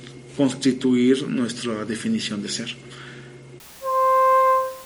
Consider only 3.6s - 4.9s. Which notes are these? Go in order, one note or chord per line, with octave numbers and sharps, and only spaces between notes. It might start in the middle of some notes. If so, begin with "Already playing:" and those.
C5